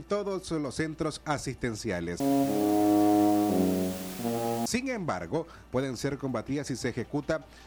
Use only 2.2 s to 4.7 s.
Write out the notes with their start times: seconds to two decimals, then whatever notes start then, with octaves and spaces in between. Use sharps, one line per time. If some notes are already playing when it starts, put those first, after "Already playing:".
Already playing: C#3
2.45 G#2
3.50 F#2
4.19 A#2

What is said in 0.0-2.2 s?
todos los centros asistenciales.